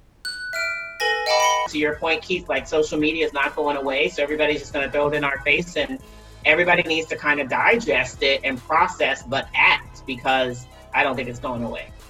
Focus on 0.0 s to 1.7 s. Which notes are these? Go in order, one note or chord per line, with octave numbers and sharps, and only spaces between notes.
F#6
E5 F6 D7
A4 B4 G#5 A#6
D#5 F#5 G5 A5 B5 D6
B5 C#7 G7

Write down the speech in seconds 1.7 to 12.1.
To your point keith like social media is not going away so everybody's just going to throw it in our face and everybody needs to kind of digest it and process, but act because I don't think it's going away.